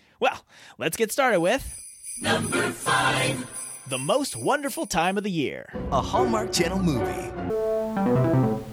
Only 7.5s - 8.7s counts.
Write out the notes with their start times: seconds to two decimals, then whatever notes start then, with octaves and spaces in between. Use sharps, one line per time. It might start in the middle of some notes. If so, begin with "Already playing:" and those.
Already playing: A3
7.97 G3
8.06 B2
8.15 C3
8.24 E3
8.33 C3
8.43 A2